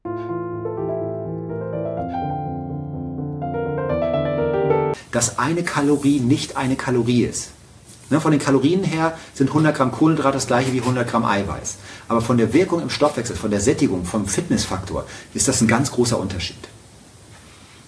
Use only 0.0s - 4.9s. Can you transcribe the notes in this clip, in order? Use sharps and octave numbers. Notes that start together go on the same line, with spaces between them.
A2 F4
E3 F4
A2
A4
E3 G4
E4
A2
E3
A2 A#4
C5
E3 D5
E5
F2 F5
G5
D3
G5
F2
D3
F2
D3
F2 F5
A#4
D3
C5
E2 D5
E5
D3 E5
D5
E2 A#4
G4
D3
A4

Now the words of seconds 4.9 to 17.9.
dass eine Kalorie nicht eine Kalorie ist. Ne, von den Kalorien her sind 100 Gramm Kohlenhydrat das gleiche wie 100 Gramm Eiweiß. Aber von der Wirkung im Stoffwechsel, von der Sättigung, vom Fitnessfaktor ist das ein ganz großer Unterschied.